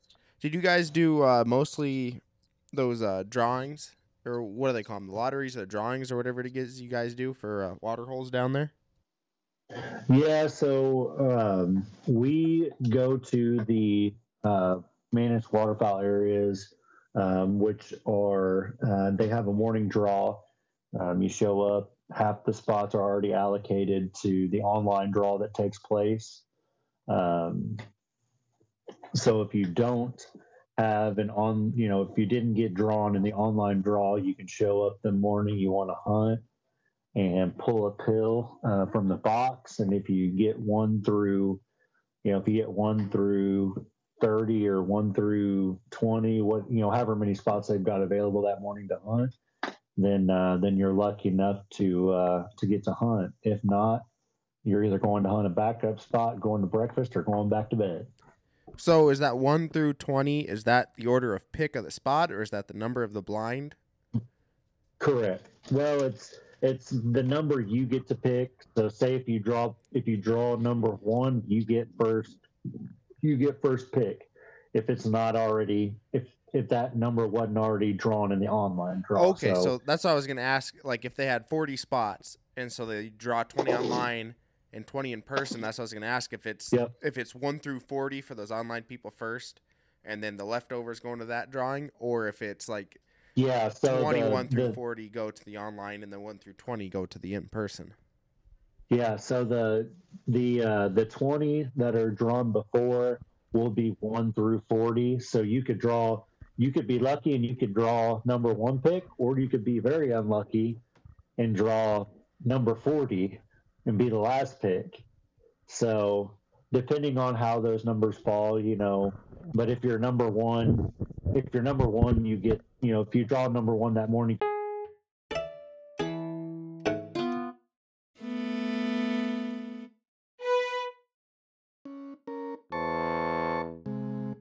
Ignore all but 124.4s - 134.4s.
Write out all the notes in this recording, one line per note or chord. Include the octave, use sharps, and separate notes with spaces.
G#4
A4 D5 E5
E3 G#4 A5 B5
G#2 A3 F#5
B3 F4
A3 B3
B4
C#4
C#4 A#4
E2 C5 A5 C#6
C3 G#3